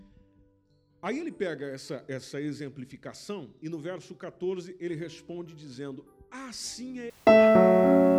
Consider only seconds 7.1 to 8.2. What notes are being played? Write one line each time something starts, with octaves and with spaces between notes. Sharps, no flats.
A3 E5
F#3
C#4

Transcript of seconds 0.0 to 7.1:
Aí ele pega essa, essa exemplificação e no verso 14 ele responde dizendo: Assim é